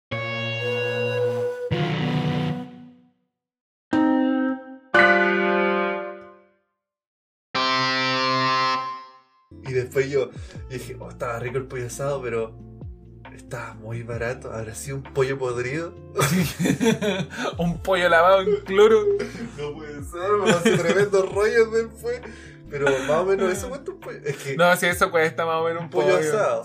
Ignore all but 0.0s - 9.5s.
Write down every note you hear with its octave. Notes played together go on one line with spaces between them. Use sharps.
A#2 C#5
B4
D3 D#3 F#3 F4
B3
C4 D#4
F3 G3 F4 D5 D6 F#6 B6
C4 G4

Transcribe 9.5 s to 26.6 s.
Y después yo dije, oh, estaba rico el pollo asado, pero estaba muy barato. Habrá sido un pollo podrido. un pollo lavado en cloro. No puede ser, me hace tremendos rollos después. Pero más o menos eso cuesta un pollo. Es que, No, si eso cuesta más o menos un pollo pollo. asado.